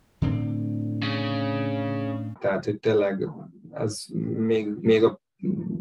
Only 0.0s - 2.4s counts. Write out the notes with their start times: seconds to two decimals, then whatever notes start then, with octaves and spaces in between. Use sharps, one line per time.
0.22 A2 D3 C4
1.03 C#3